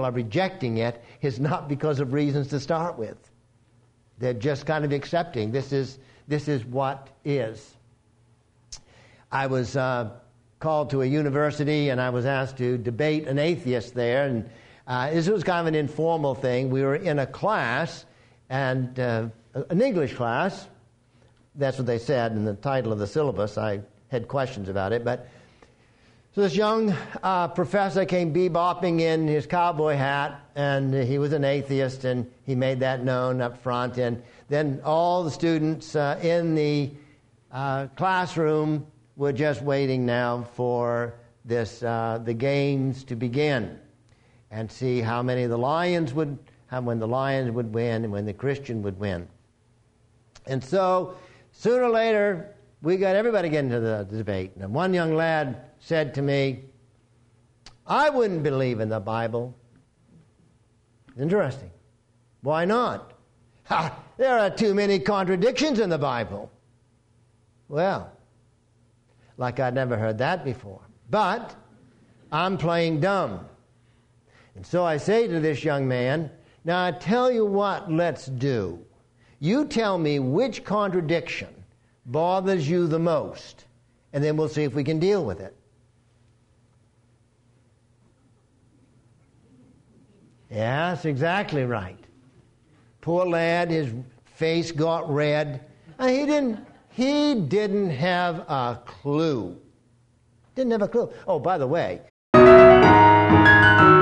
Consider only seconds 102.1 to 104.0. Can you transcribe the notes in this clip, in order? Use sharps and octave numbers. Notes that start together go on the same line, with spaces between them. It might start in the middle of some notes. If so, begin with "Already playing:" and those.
C#2 B2 F#3 D#5
E5
E5
F#5
G#2 E3 G#3 A#5
G#2 E3 G#3
G#6
F#6
D#3 F#3 E6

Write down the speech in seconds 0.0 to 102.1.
are rejecting it is not because of reasons to start with. They're just kind of accepting this is, this is what is. I was uh, called to a university and I was asked to debate an atheist there. And uh, this was kind of an informal thing. We were in a class, and uh, an English class. That's what they said in the title of the syllabus. I had questions about it, but so this young uh, professor came bebopping in his cowboy hat, and he was an atheist, and he made that known up front. And then all the students uh, in the uh, classroom were just waiting now for this uh, the games to begin, and see how many the lions would, when the lions would win, and when the Christian would win. And so, sooner or later, we got everybody getting into the debate. And one young lad said to me, I wouldn't believe in the Bible. Interesting. Why not? Ha, there are too many contradictions in the Bible. Well, like I'd never heard that before. But I'm playing dumb. And so I say to this young man, Now I tell you what, let's do. You tell me which contradiction bothers you the most, and then we'll see if we can deal with it. Yeah, that's exactly right. Poor lad, his face got red. Uh, he didn't he didn't have a clue. Didn't have a clue. Oh, by the way,